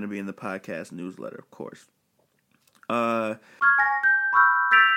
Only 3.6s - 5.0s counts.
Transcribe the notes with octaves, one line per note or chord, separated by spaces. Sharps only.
C#6 F6 G#6
G#5 A#6
G6
B5 C#6 E6 F6 G6
E6 G6 A6 B6 D7 F7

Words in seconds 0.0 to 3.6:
to be in the podcast newsletter, of course. Uh,